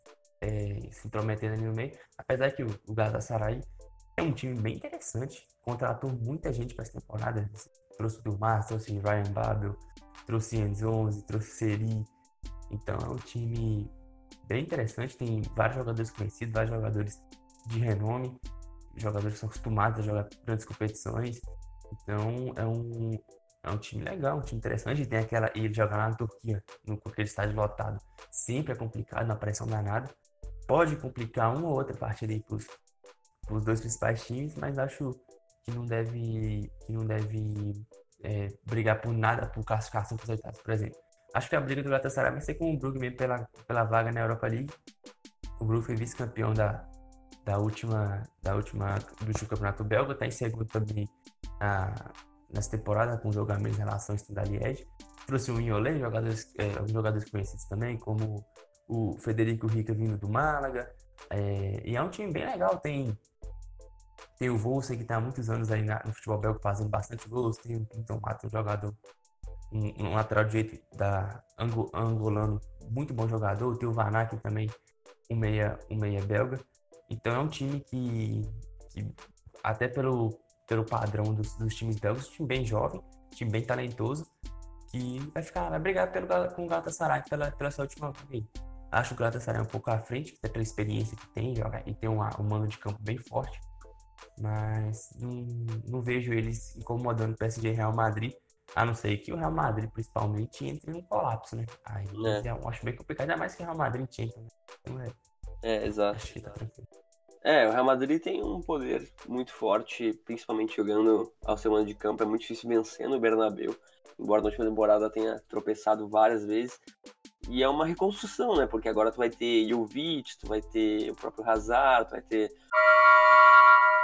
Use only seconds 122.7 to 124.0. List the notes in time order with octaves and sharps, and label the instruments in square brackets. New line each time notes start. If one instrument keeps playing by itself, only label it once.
[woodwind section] D#5 B5 C#6 D6 F6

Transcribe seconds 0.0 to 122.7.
é, se intrometendo ali no meio. Apesar que o, o Galatasaray é um time bem interessante, contratou muita gente para essa temporada. Trouxe o Vilmar, trouxe Ryan Babel, trouxe Enzo 11, trouxe Seri. Então é um time bem interessante. Tem vários jogadores conhecidos, vários jogadores de renome, jogadores que são acostumados a jogar grandes competições. Então é um, é um time legal, um time interessante. E tem aquela. E ele jogar lá na Turquia, no, com aquele estádio lotado, sempre é complicado, na pressão danada. Pode complicar uma ou outra partida aí pros, pros dois principais times, mas acho que não deve. que não deve é, brigar por nada, por classificação para os oitavos, por exemplo. Acho que a briga do Galatasaray vai ser com o Brugge mesmo pela, pela vaga na Europa League. O Brugge foi vice-campeão da, da última, da última, do último campeonato belga, está em segundo também na, nessa temporada, com jogo a menos em relação ao Standard Liège. Trouxe o Inholé, jogadores, é, jogadores conhecidos também, como o Federico Rica vindo do Málaga. É, e é um time bem legal, tem tem o Volsen, que está há muitos anos aí na, no futebol belga fazendo bastante gols, tem o Quinton Mato, um jogador um, um lateral direito da Ango, angolano, muito bom jogador. Tem o Vanak também, um meia, um meia belga. Então é um time que, que até pelo, pelo padrão dos, dos times belgas, um time bem jovem, um time bem talentoso, que vai ficar, vai brigar pelo, com o Galatasaray pela, pela sua última corrida. Acho o Galatasaray um pouco à frente, até pela experiência que tem, joga, e tem uma, um mano de campo bem forte. Mas não, não vejo eles incomodando o PSG Real Madrid. A não ser que o Real Madrid, principalmente, entre em um colapso, né? Aí é. eu acho bem complicado, ainda mais que o Real Madrid tinha. Né? Então, é, é, exato. Acho que tá tranquilo. É, o Real Madrid tem um poder muito forte, principalmente jogando ao semana de campo. É muito difícil vencer no Bernabéu, embora na última temporada tenha tropeçado várias vezes. E é uma reconstrução, né? Porque agora tu vai ter Jovic, tu vai ter o próprio Hazard, tu vai ter